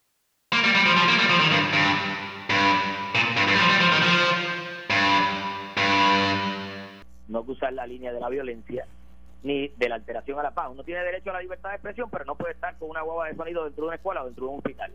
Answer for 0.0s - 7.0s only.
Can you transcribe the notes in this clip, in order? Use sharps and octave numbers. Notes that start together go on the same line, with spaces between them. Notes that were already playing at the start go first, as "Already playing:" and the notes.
A#3
G3
G3
F3
F3
A#3
G3
F3
D#3
G2
G2
G2
A#2
G2
G2
G3
F3
G3
F3
D#3
F3
G2
G2